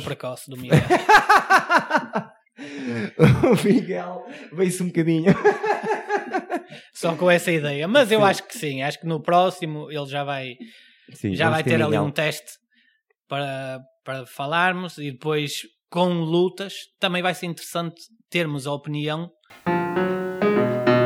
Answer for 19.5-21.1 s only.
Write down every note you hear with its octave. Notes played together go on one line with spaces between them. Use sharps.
F3
F#3
G#3
B2
B2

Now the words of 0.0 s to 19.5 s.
precoce do Miguel. o Miguel veio-se um bocadinho. Só com essa ideia. Mas eu acho que sim, acho que no próximo ele já vai, Sim, já vai ter ali Miguel. um teste para, para falarmos e depois com lutas também vai ser interessante termos a opinião